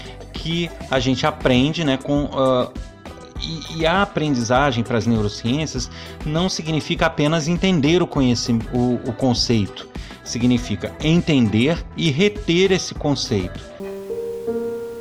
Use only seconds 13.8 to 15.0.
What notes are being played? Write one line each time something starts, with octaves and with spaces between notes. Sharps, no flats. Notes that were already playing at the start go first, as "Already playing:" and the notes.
Already playing: G3
A#4
A#3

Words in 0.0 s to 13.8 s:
que a gente aprende, né, com uh, e, e, a aprendizagem para as neurociências não significa apenas entender o, o, o conceito, significa entender e reter esse conceito.